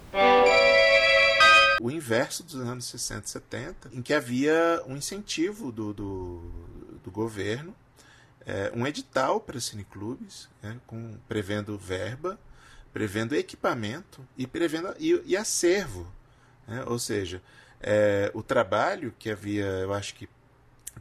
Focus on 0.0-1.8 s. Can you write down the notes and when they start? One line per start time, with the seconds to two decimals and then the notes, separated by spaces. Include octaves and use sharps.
0.16 G3 B3
0.46 C#5 E5 D7
1.40 D#6 G6 D#7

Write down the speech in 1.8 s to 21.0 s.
o, inverso dos anos 60 e 70, em que havia um incentivo do, do, do governo, é, um edital para cineclubes, né, com, prevendo verba, prevendo equipamento e prevendo e, e acervo. Né, ou seja, é, o trabalho que havia, eu acho que o